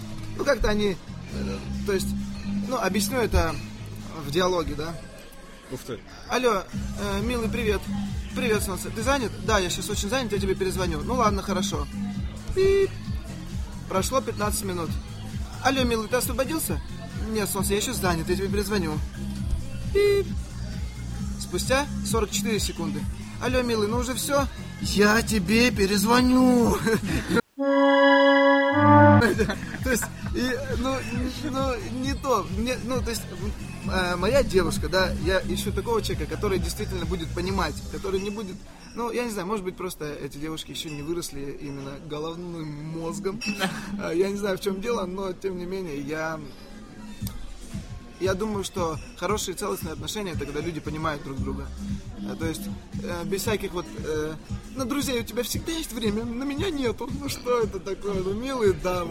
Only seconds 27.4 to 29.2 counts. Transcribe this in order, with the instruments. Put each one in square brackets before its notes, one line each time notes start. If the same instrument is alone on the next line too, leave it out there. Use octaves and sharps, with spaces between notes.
[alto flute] C#4 [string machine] B5 G#6
[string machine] G#2 [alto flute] D4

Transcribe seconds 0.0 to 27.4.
ну, как-то они, то есть, ну, объясню это в диалоге, да. Ух ты. Алло, э, милый, привет. Привет, солнце. Ты занят? Да, я сейчас очень занят, я тебе перезвоню. Ну ладно, хорошо. Пип. Прошло 15 минут. Алло, милый, ты освободился? Нет, солнце, я еще занят, я тебе перезвоню. Пип. Спустя 44 секунды. Алло, милый, ну уже все? Я тебе перезвоню.